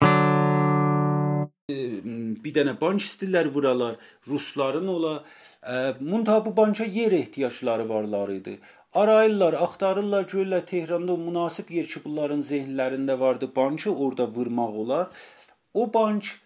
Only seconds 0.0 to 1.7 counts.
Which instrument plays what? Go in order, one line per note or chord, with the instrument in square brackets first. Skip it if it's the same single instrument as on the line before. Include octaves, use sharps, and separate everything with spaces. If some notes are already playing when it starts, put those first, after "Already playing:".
[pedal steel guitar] D3 F#3 D4